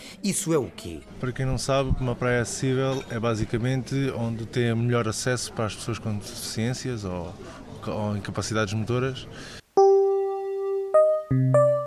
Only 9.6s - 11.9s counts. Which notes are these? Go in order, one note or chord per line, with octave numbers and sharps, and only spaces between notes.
G4
D#5
C3
D5